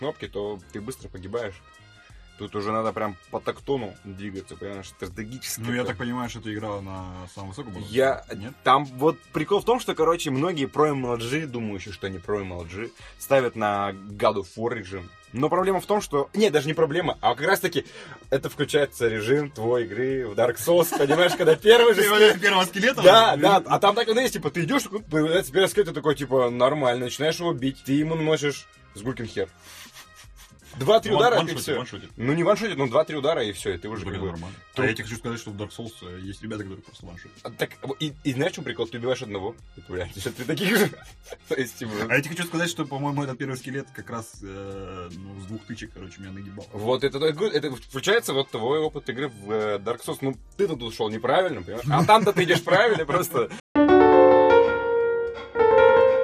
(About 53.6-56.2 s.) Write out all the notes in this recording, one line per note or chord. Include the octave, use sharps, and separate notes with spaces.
D4
F#4
A4
C5
A4
A#4
A#4
A#4
A4
C5
A#4
A#4
C5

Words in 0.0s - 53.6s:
кнопки, то ты быстро погибаешь. Тут уже надо прям по тактону двигаться, понимаешь, стратегически. Ну, я так понимаю, что ты играл на самом высоком уровне? Я... Нет? Там вот прикол в том, что, короче, многие про MLG, думающие, что они про MLG, ставят на God of War режим. Но проблема в том, что... Нет, даже не проблема, а как раз таки это включается режим твоей игры в Dark Souls, понимаешь, когда первый же... Первого скелета? Да, да, а там так и есть, типа, ты идешь, появляется первый скелет, ты такой, типа, нормально, начинаешь его бить, ты ему наносишь с гулькин хер. Два-три Ван- удара, и все. Ну, не ваншотит, но два-три удара, и все, и ты уже как бы... А я тебе хочу сказать, что в Dark Souls э, есть ребята, которые просто ваншотят. А, Так, и, знаешь, в чем прикол? Ты убиваешь одного, и появляешься три таких же. То есть, типа... А я тебе хочу сказать, что, по-моему, этот первый скелет как раз э, ну, с двух тычек, короче, меня нагибал. Вот это, это включается вот твой опыт игры в э, Dark Souls. Ну, ты тут ушел неправильно, понимаешь? А там-то ты идешь правильно просто.